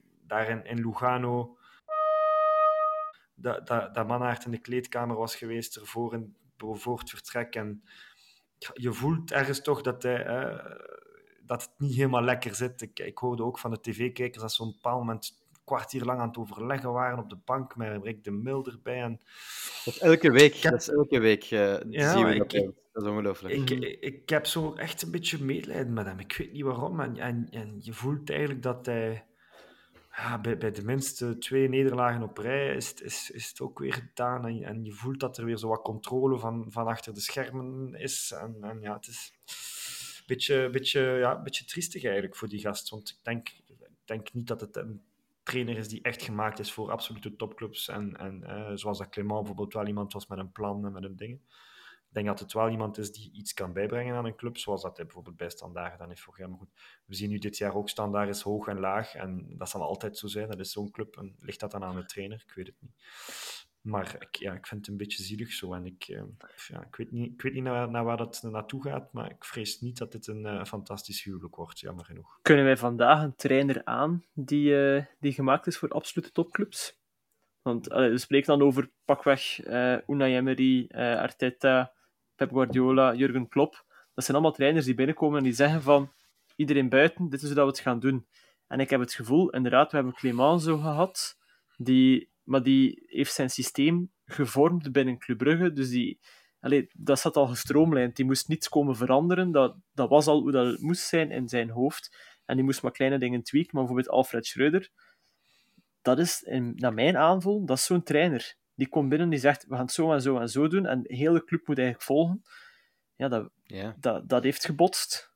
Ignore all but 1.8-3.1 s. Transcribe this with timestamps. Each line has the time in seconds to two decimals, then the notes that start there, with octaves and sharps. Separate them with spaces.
1.91 D#5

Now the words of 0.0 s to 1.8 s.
daar in, in Lugano,